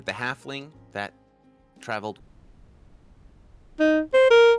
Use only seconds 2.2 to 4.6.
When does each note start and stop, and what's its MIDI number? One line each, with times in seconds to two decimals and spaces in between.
3.79 4.00 63
4.14 4.27 72
4.30 4.53 70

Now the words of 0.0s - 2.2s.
but the halfling that traveled